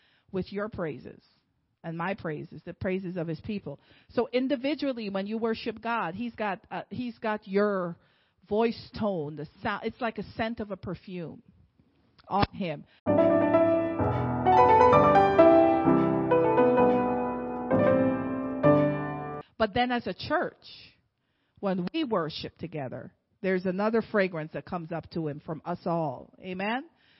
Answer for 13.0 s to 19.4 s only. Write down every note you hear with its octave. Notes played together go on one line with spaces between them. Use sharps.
A1 A2 F#3 D4 D5
E4 E5
D4 D5
D4 D5
E4 E5
E1 E2 B2
F#4 F#5
A5
B4 B5
A4 A5
B4 B5
D2 D3 G3 D5 D6
D5 D6
G4 G5
E4 E5
C2 C3 E3 G3
B4
A4
B3 B4
B1 B2 G3 B3 B4
B1 A2 E3 G3 C5
D5
C4 C5
D2 D3 G3 D4 D5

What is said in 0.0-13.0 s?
with your praises and my praises, the praises of his people. So individually, when you worship God, he's got uh, he's got your voice tone, the sound. It's like a scent of a perfume on him.